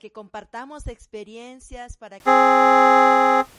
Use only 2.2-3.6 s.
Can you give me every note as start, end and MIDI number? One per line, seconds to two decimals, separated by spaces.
2.26 3.41 60
2.26 3.41 68